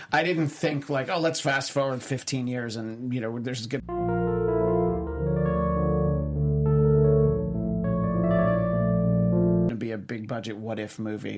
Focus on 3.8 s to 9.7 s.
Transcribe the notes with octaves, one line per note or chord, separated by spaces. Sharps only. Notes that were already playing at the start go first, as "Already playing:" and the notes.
Already playing: A#1
F4
A#2 F3
A#4
A#1 A4
E4
A#2 F3
F4
D2 G4
A#4
D3 F3
C#5
D5
D2 C#5
D3 F3
D2
D3 A3
D2 A4
A#4
D3 A3
C#5
A#1
A2 F3 A3
A#1 C#5
D5
A2 F3 A3
E5
D5
C#5
A#1 D5
A#2 F3 A3
A#1
A#2 F3 A3